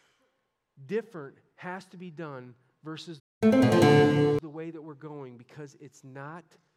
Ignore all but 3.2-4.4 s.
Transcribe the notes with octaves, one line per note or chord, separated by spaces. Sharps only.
A3
C4
B2
F3
D3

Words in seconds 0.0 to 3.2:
different has to be done versus